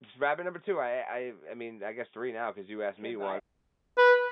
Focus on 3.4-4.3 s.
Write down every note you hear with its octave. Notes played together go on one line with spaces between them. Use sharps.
B4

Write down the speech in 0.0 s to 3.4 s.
rabbit number two. I I I mean I guess three now because you asked me one.